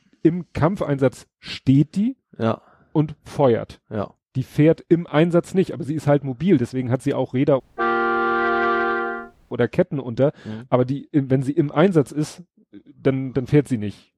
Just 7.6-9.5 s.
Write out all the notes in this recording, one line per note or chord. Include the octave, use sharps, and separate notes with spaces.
A#3 F4 G4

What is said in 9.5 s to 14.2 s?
oder Ketten unter. Mhm. Aber die, wenn sie im Einsatz ist, dann, dann fährt sie nicht.